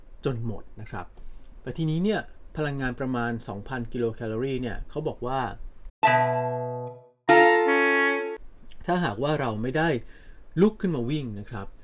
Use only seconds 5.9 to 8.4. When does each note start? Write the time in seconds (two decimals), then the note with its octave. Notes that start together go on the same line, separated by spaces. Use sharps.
6.03 B2 E5 A5
7.29 F4 A4 A#5
7.67 C#4